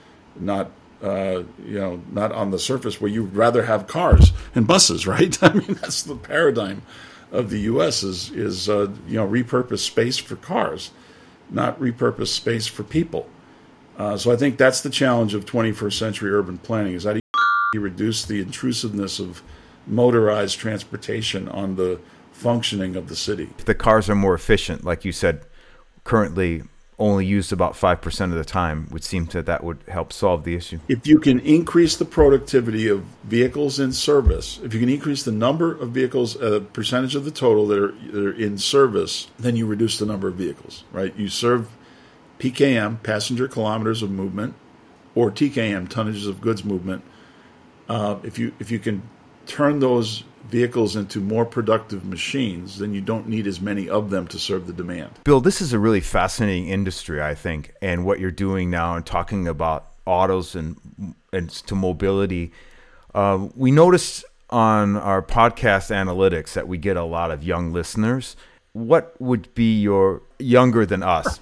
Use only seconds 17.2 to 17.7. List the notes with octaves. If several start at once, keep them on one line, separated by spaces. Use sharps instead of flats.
D6 F6 F#6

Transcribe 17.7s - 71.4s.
you reduce the intrusiveness of motorized transportation on the functioning of the city? If the cars are more efficient, like you said, currently only used about 5% of the time would seem to that would help solve the issue. If you can increase the productivity of vehicles in service if you can increase the number of vehicles a percentage of the total that are, that are in service then you reduce the number of vehicles right? You serve pkm passenger kilometers of movement or tkm tonnages of goods movement. Uh, if you if you can turn those vehicles into more productive machines, then you don't need as many of them to serve the demand. Bill, this is a really fascinating industry, I think, and what you're doing now and talking about autos and and to mobility. Uh, we noticed on our podcast analytics that we get a lot of young listeners what would be your younger than us?